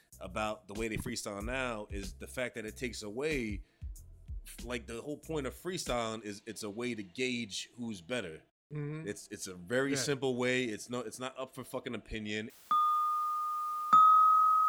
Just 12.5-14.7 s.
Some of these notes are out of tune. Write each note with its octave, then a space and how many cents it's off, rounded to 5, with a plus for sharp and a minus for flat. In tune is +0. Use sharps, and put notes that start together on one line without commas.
D#6 -30
D#6 +30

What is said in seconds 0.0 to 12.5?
about the way they freestyle now is the fact that it takes away like the whole point of freestyling is it's a way to gauge who's better. Mhm. It's it's a very Yeah. simple way. It's no it's not up for fucking opinion.